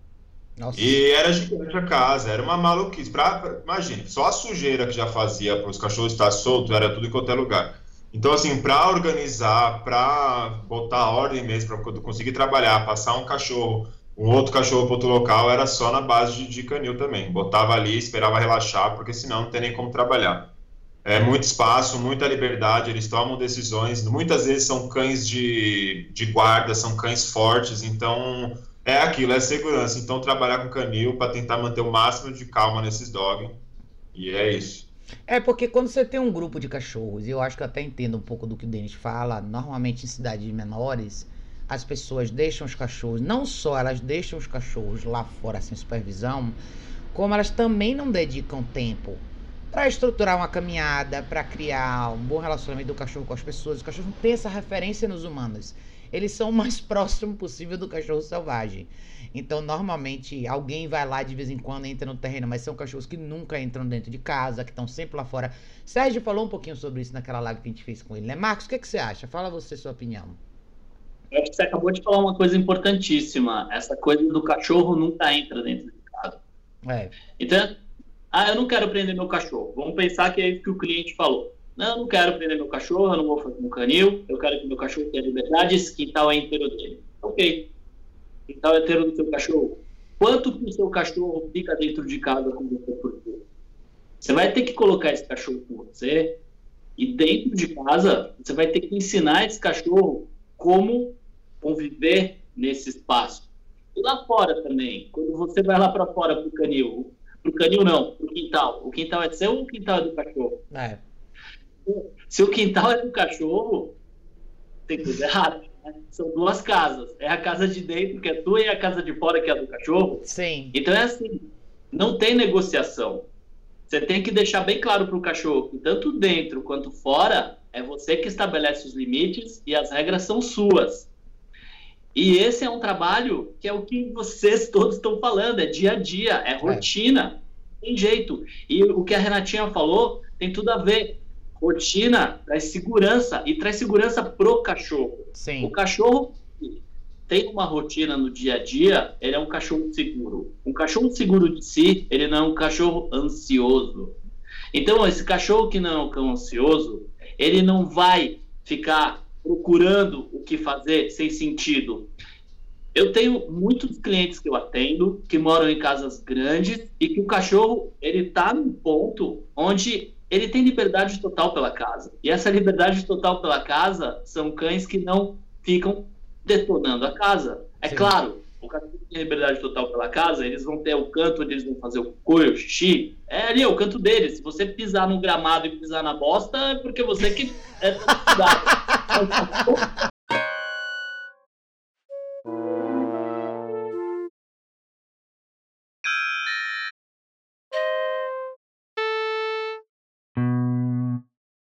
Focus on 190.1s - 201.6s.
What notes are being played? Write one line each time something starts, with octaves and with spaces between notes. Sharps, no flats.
C5 C#5 D#5 G5 A#5 F#6
C#5
A#2 E4 B4
C4 B4
E5
A4
F4
E6 F6 G6 G#6 D7 D#7
A6 A#6
C5 D#5
A4
B2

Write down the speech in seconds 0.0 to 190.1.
Nossa. E era gigante a casa, era uma maluquice. Pra, pra, imagine, só a sujeira que já fazia para os cachorros estar soltos era tudo em qualquer lugar. Então, assim, para organizar, para botar ordem mesmo, para conseguir trabalhar, passar um cachorro, um outro cachorro para outro local, era só na base de, de canil também. Botava ali, esperava relaxar, porque senão não tem nem como trabalhar. É muito espaço, muita liberdade, eles tomam decisões. Muitas vezes são cães de, de guarda, são cães fortes, então é aquilo, é segurança. Então, trabalhar com canil para tentar manter o máximo de calma nesses dogs. E é isso. É porque quando você tem um grupo de cachorros, eu acho que eu até entendo um pouco do que o Denis fala, normalmente em cidades menores, as pessoas deixam os cachorros, não só elas deixam os cachorros lá fora sem supervisão, como elas também não dedicam tempo para estruturar uma caminhada, para criar um bom relacionamento do cachorro com as pessoas. O cachorro não tem essa referência nos humanos. Eles são o mais próximo possível do cachorro selvagem. Então, normalmente, alguém vai lá de vez em quando, entra no terreno, mas são cachorros que nunca entram dentro de casa, que estão sempre lá fora. Sérgio falou um pouquinho sobre isso naquela live que a gente fez com ele, né? Marcos, o que, é que você acha? Fala você sua opinião. Eu acho que você acabou de falar uma coisa importantíssima. Essa coisa do cachorro nunca entra dentro de casa. É. Então, ah, eu não quero prender meu cachorro. Vamos pensar que é isso que o cliente falou. Não, eu não quero prender meu cachorro, eu não vou fazer um canil, eu quero que meu cachorro tenha liberdade, esse quintal é inteiro dele. Ok. Quintal é inteiro do seu cachorro. Quanto que o seu cachorro fica dentro de casa com você por dia? Você vai ter que colocar esse cachorro com você e dentro de casa você vai ter que ensinar esse cachorro como conviver nesse espaço. E lá fora também, quando você vai lá para fora pro canil, pro canil não, pro quintal. O quintal é seu ou o quintal é do cachorro? É. Se o quintal é do cachorro, tem coisa errada. Né? São duas casas. É a casa de dentro, que é tua, e a casa de fora, que é do cachorro. Sim. Então é assim: não tem negociação. Você tem que deixar bem claro para o cachorro que tanto dentro quanto fora é você que estabelece os limites e as regras são suas. E esse é um trabalho que é o que vocês todos estão falando, é dia a dia, é, é. rotina, é. tem jeito. E o que a Renatinha falou tem tudo a ver rotina traz segurança e traz segurança pro cachorro. Sim. O cachorro tem uma rotina no dia a dia, ele é um cachorro seguro. Um cachorro seguro de si, ele não é um cachorro ansioso. Então, esse cachorro que não é um cão ansioso, ele não vai ficar procurando o que fazer sem sentido. Eu tenho muitos clientes que eu atendo que moram em casas grandes e que o cachorro ele tá num ponto onde ele tem liberdade total pela casa. E essa liberdade total pela casa são cães que não ficam detonando a casa. É Sim. claro, o cachorro tem liberdade total pela casa, eles vão ter o canto onde eles vão fazer o coio, o xixi. É ali, é o canto deles. Se você pisar no gramado e pisar na bosta, é porque você que é